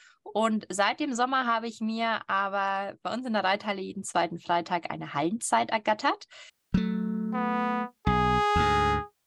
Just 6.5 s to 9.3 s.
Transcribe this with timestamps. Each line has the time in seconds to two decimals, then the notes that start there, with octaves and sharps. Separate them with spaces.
6.74 F#3 A3
7.34 B3
8.07 B1 G#4
8.56 D2 G#2